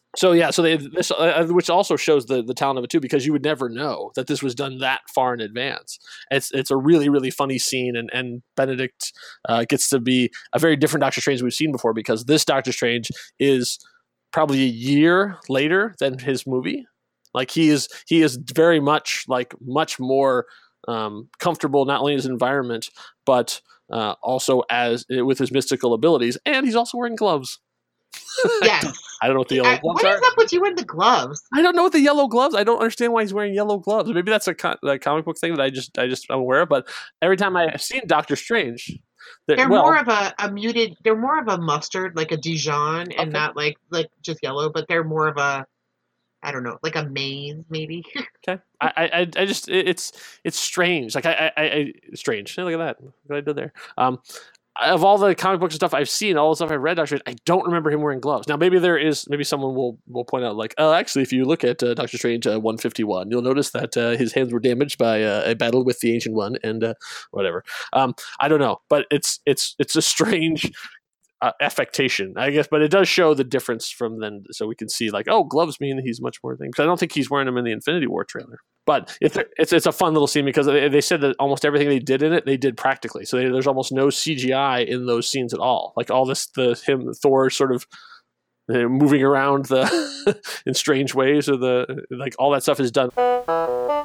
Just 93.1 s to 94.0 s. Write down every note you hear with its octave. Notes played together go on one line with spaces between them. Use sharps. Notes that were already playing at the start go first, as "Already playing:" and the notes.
B3
E3
B2
D4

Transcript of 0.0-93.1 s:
So yeah, so they this uh, which also shows the the talent of it too, because you would never know that this was done that far in advance. It's it's a really really funny scene, and and Benedict uh, gets to be a very different Doctor Strange we've seen before because this Doctor Strange is probably a year later than his movie. Like he is he is very much like much more um, comfortable not only in his environment but uh, also as with his mystical abilities, and he's also wearing gloves. yes. I don't know what the yellow I- gloves what are. is up with you the gloves? I don't know what the yellow gloves. I don't understand why he's wearing yellow gloves. Maybe that's a, a comic book thing that I just I just I'm aware of. But every time I've seen Doctor Strange, They're, They're well, more of a, a muted. They're more of a mustard, like a Dijon, and Okay. not like like just yellow. But they're more of a, I don't know, like a maize maybe. Okay, I, I, I- I just it's it's strange. Like I, I, I strange. Hey, look at that. Look what I did there. Um, of all the comic books and stuff I've seen, all the stuff I've read, Doctor Strange, I don't remember him wearing gloves. Now maybe there is, maybe someone will will point out like, oh, actually, if you look at uh, Doctor Strange uh, one fifty one, you'll notice that uh, his hands were damaged by uh, a battle with the Ancient One and uh, whatever. Um, I don't know, but it's it's it's a strange uh, affectation, I guess, but it does show the difference from then, so we can see like, oh, gloves mean he's much more thing. Because I don't think he's wearing them in the Infinity War trailer. But it's it's it's a fun little scene because they, they said that almost everything they did in it they did practically. So they, there's almost no CGI in those scenes at all. Like all this the him Thor sort of uh, moving around the in strange ways or the like all that stuff is done